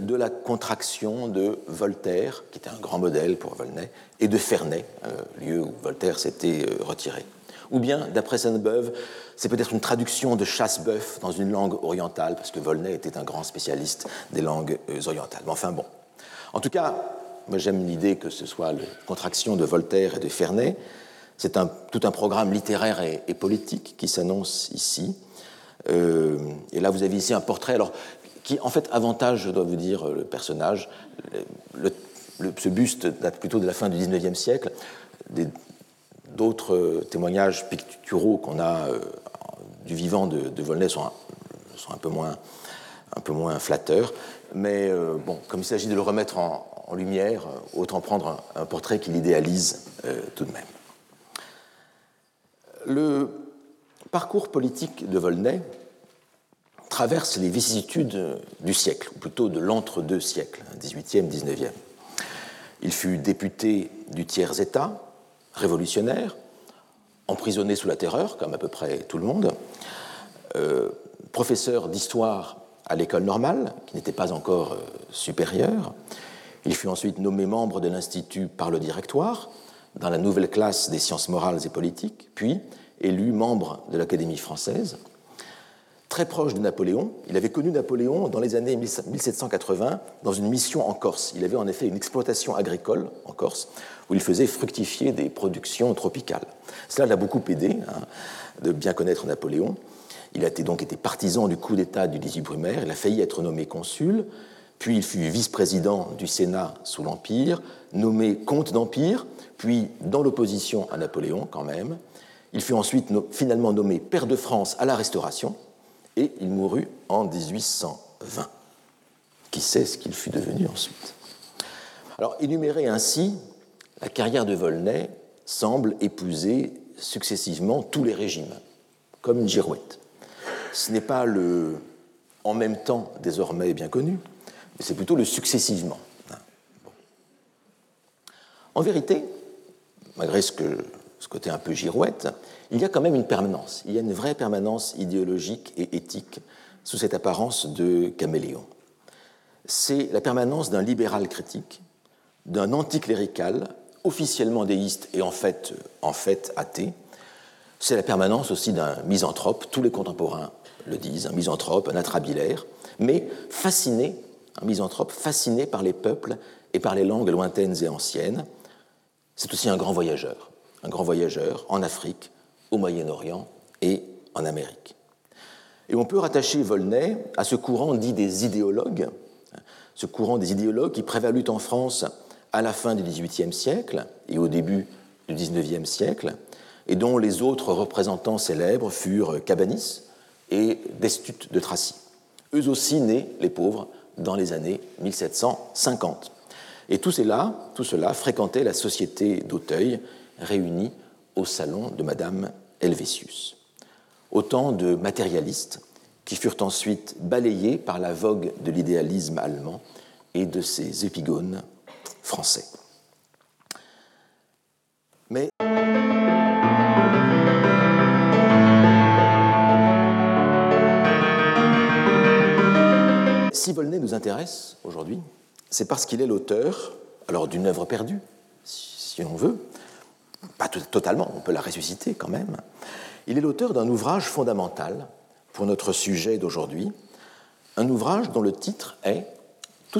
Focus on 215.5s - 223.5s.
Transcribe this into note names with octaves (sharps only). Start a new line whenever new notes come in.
A3
A3
C4
A3
F3
A3
A#2
A3
G3
C3
E3
C4
G3
E3
C3
E3
A3
A2
A2
F3
A2
F3
A2
A2
A3
F#3
F#3
F#3
D3
F#3
A3
F#3
D#3
D#3
D#3
A#3
D#3
D#3
G3
D#3
D#3
G3
D#4
C4
C4
C4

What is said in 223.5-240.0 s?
si Volney nous intéresse aujourd'hui, c'est parce qu'il est l'auteur, alors d'une œuvre perdue, si on veut, pas totalement, on peut la ressusciter quand même, il est l'auteur d'un ouvrage fondamental pour notre sujet d'aujourd'hui, un ouvrage dont le titre est tout